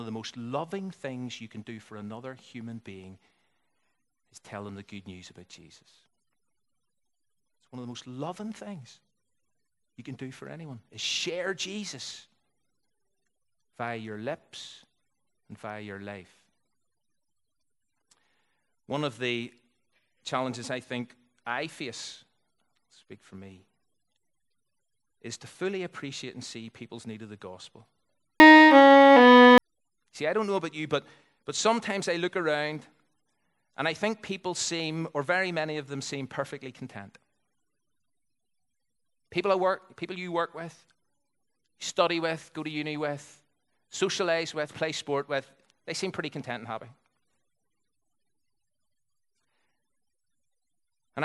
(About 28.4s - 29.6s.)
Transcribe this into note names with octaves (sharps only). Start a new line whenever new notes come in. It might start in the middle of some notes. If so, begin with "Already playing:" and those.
Already playing: D#4
C#4
B3